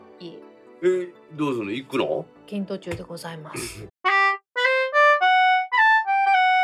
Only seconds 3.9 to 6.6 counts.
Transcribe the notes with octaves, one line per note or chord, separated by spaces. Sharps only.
F#4
G4
B4
C5
D5
F#5
B5
A5
G5
G5
F#5